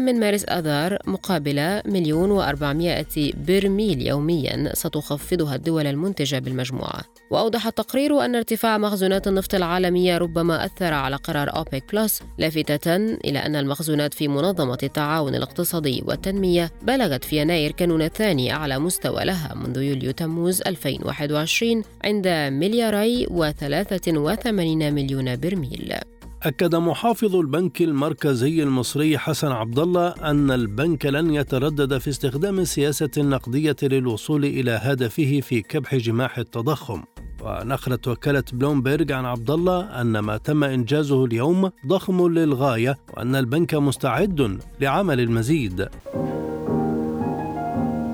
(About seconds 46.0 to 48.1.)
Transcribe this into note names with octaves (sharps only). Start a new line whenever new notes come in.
C#5
D#2 D#3 A#3 C5
A#4
A#4
D#2 D#3 A#3 G#4
A#4
D#2 D#3 A#3 G#5
G#5
F5
D#2 D#3 A#3 C5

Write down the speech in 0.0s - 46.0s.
من مارس آذار مقابل مليون و400 برميل يوميا ستخفضها الدول المنتجة بالمجموعة. وأوضح التقرير أن ارتفاع مخزونات النفط العالمية ربما أثر على قرار أوبك بلس لافتة إلى أن المخزونات في منظمة التعاون الاقتصادي والتنمية بلغت في يناير كانون الثاني أعلى مستوى لها منذ يوليو تموز 2021 عند ملياري و83 مليون برميل. أكد محافظ البنك المركزي المصري حسن عبد الله أن البنك لن يتردد في استخدام السياسة النقدية للوصول إلى هدفه في كبح جماح التضخم. ونقلت وكالة بلومبرج عن عبد الله أن ما تم إنجازه اليوم ضخم للغاية وأن البنك مستعد لعمل المزيد